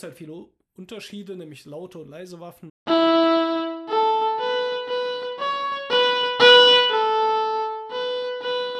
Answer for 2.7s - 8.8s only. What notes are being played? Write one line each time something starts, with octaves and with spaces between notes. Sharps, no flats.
E4
A4
B4
B4
C#5
B4
B4
A4
B4
B4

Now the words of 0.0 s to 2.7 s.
es halt viele Unterschiede, nämlich laute und leise Waffen